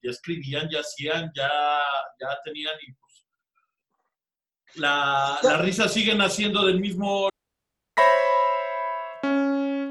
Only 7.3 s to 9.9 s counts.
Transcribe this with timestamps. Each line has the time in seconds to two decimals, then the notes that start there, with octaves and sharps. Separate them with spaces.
7.97 C5 C#5 E5 B5 A#6 B6
9.23 C#4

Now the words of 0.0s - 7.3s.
ya escribían, ya hacían, ya, ya tenían y pues la, la risa sigue naciendo del mismo